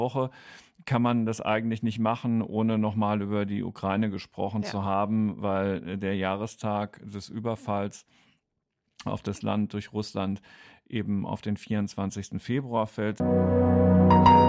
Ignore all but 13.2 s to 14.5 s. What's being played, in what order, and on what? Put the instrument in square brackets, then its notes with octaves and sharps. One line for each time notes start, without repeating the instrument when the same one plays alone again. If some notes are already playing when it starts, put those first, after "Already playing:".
Already playing: [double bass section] F#2 D#3 F#3 B3
[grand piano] A#5
A#5